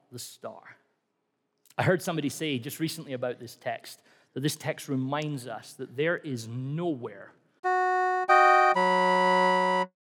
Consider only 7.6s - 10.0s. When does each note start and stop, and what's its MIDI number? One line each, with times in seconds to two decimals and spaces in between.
7.64 8.24 66
8.29 8.72 66
8.29 8.72 75
8.29 8.72 79
8.76 9.82 54
8.76 9.82 83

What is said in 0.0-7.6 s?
the star. I heard somebody say just recently about this text that this text reminds us that there is nowhere